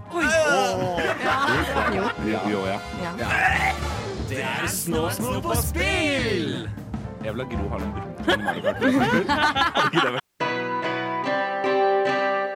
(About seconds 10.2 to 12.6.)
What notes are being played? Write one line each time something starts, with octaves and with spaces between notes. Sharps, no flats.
B2 F#3 B3 E4 B4
B2 F#3 B3 E4 B4
G3 C4 G4
G3 C4 G4
G3 C4 G4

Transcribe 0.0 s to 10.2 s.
oi! Jo, jo, ja. Det er Snåsno på spill! Jeg vil ha Gro Harlem Brundtland?